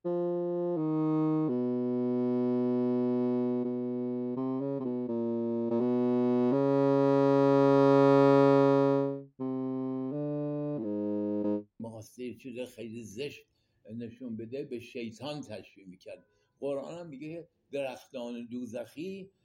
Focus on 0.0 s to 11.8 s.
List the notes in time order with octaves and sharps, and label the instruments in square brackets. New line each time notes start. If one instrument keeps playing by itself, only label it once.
[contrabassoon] F3
D#3
B2
B2
C3
C#3
C3
B2
A#2
A#2
B2
C#3
C3
D3
A2
G#2
G#2